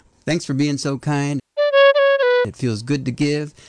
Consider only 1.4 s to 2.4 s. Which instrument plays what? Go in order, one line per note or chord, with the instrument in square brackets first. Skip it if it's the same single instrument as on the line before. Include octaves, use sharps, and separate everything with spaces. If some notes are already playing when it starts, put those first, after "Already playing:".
[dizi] D5
C#5
D5
C#5
C#5
B4